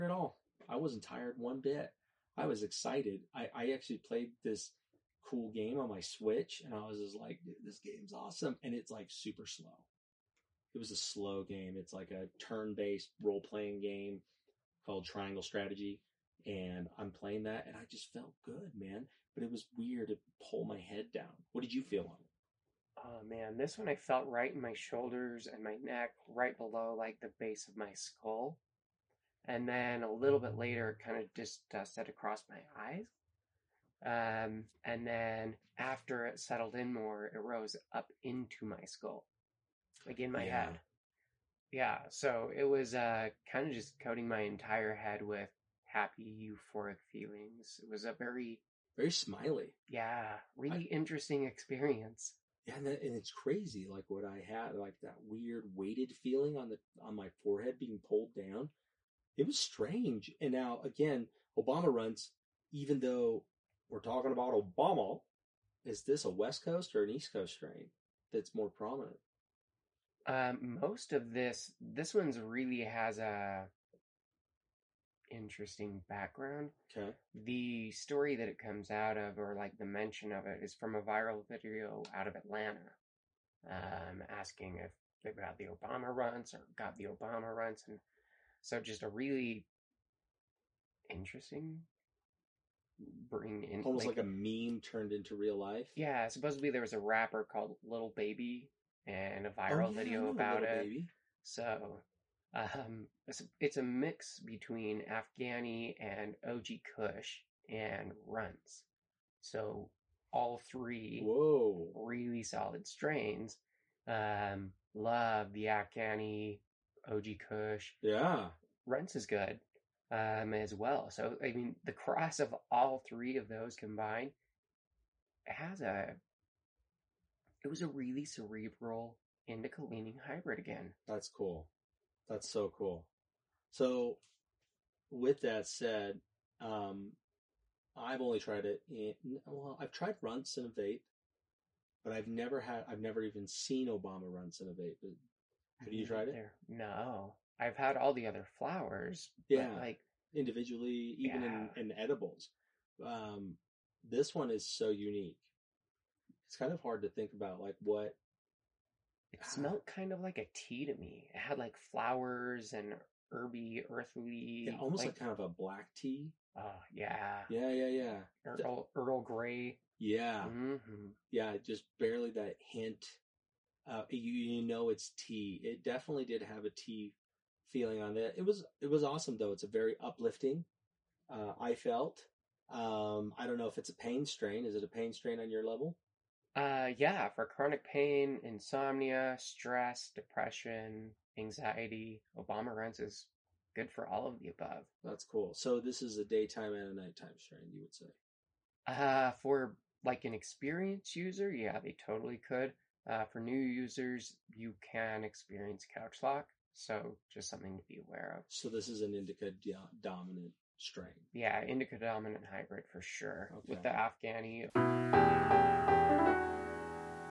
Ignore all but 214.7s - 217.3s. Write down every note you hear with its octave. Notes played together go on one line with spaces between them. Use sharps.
B2 E4
E2 G4
E2 G4
E2 G4
D4
E4
F#4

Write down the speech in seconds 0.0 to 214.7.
at all. I wasn't tired one bit. I was excited. I, I actually played this cool game on my Switch and I was just like, "Dude, this game's awesome. And it's like super slow. It was a slow game. It's like a turn based role playing game called Triangle Strategy. And I'm playing that and I just felt good, man. But it was weird to pull my head down. What did you feel on it? Oh man, this one I felt right in my shoulders and my neck, right below like the base of my skull. And then a little bit later, it kind of just set across my eyes. Um, and then after it settled in more, it rose up into my skull, like in my Yeah. head. Yeah, so it was uh, kind of just coating my entire head with happy, euphoric feelings. It was a very, Very smiley. yeah, really interesting experience. Yeah, and, that, and it's crazy, like what I had, like that weird weighted feeling on the on my forehead being pulled down. It was strange. And now again, Obama runs. Even though we're talking about Obama, is this a West Coast or an East Coast strain that's more prominent? Um, most of this, this one's really has a interesting background. Okay, The story that it comes out of, or like the mention of it, is from a viral video out of Atlanta, um, asking if they got the Obama runs or got the Obama runs, and so just a really interesting bring in, almost like, a meme turned into real life. yeah. Supposedly there was a rapper called Lil Baby and a viral Oh, yeah, video about it. Baby. So, um, it's, it's a mix between Afghani and OG Kush and runs. So, all three Whoa, really solid strains. Um, love the Afghani, OG Kush. yeah, Runs is good um, as well. So, I mean, the cross of all three of those combined has a. It was a really cerebral indica leaning hybrid again. that's cool. That's so cool. So, with that said, um, I've only tried it in, well, I've tried runts in a vape, but I've never had, I've never even seen Obama a vape. Have you tried it? No. I've had all the other flowers. Yeah. like, Individually, even Yeah. in, in edibles. Um, this one is so unique. It's kind of hard to think about like what It smelled kind of like a tea to me. It had like flowers and herby, earthly. Yeah, almost like, kind of a black tea. Oh yeah. Yeah, yeah, yeah. Earl, Earl Grey. Yeah, hmm yeah. Just barely that hint. Uh, you you know it's tea. It definitely did have a tea feeling on it. It was it was awesome though. It's a very uplifting. Uh, I felt. Um, I don't know if it's a pain strain. Is it a pain strain on your level? Uh, yeah, for chronic pain, insomnia, stress, depression, anxiety, Obama runs is good for all of the above. That's cool. So this is a daytime and a nighttime strain, you would say. Uh, for like an experienced user, yeah, they totally could. Uh, for new users, you can experience couch lock, so just something to be aware of. So this is an indica do- dominant strain. Yeah, indica dominant hybrid for sure. With the Afghani